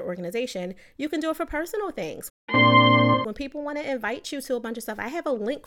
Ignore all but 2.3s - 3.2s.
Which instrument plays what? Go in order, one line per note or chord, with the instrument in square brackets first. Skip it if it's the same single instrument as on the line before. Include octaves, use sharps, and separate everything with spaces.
[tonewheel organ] A#2 C4 D4 [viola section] C6